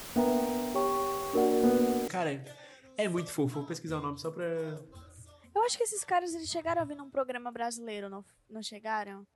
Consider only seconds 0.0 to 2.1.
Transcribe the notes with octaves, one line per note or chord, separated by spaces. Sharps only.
B3 D4 A#4 E5 G5 A#5
G4 C#5 G5 C#6
A#3 D4 F#4 A#4 D5 F#5
B3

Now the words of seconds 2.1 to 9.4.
Cara, é muito fofo. Vou pesquisar o nome só pra. Eu acho que esses caras eles chegaram a vir num programa brasileiro, não, não chegaram?